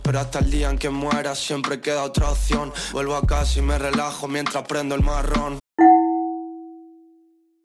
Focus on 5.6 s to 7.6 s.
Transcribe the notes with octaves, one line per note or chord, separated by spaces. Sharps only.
E4 F#5